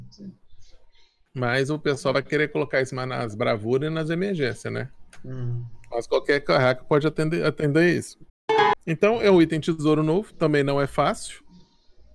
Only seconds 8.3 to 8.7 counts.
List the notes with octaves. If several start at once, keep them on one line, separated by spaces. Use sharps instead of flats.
A4
B2 G#3 G#4